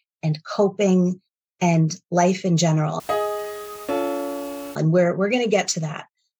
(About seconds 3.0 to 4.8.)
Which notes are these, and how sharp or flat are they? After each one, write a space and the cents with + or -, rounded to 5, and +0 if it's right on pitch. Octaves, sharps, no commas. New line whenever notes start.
G#4 +0 D#5 +15
C#4 +35 F4 -5 A4 +0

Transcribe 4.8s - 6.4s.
And we're, we're going to get to that.